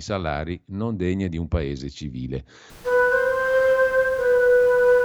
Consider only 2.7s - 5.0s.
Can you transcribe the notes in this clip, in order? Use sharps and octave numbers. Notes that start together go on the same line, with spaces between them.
B4
C5
B4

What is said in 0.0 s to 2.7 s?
salari non degne di un paese civile.